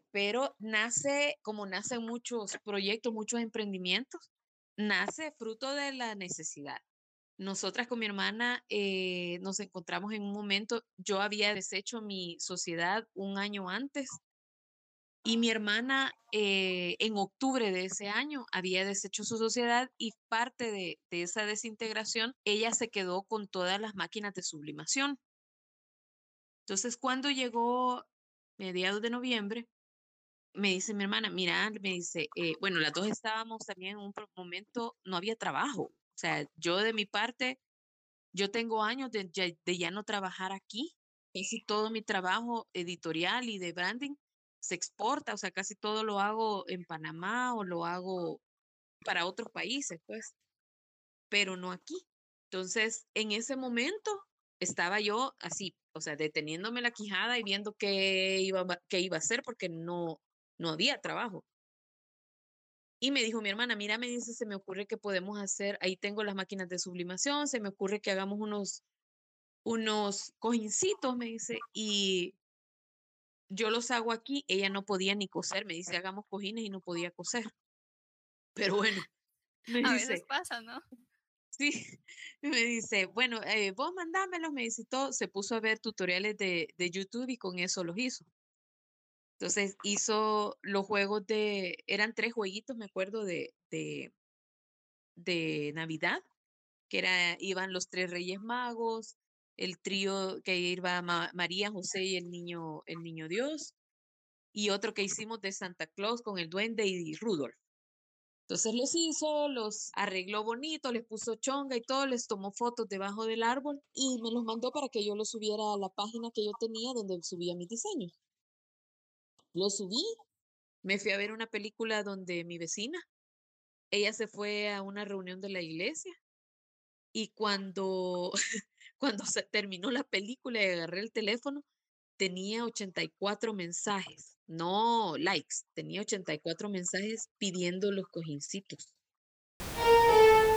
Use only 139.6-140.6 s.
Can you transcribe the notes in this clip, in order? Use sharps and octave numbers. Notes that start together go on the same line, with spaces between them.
A#4
A4